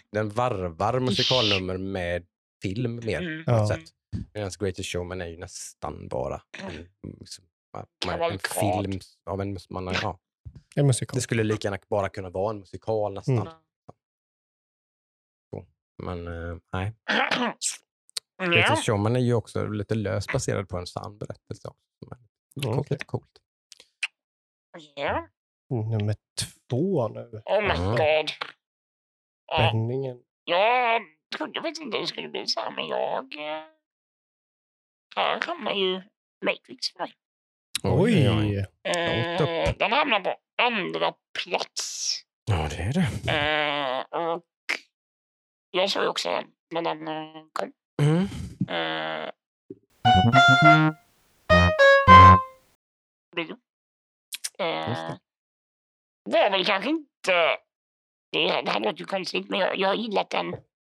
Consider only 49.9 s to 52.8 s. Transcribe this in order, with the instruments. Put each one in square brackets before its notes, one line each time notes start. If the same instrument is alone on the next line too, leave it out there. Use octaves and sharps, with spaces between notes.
[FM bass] A#2 [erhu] F#5
[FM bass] F#2
A#2
[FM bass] C3 [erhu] F5
[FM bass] C3
D#3
[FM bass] F2 [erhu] D#5
[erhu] C#5
[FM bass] F#2 [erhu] C5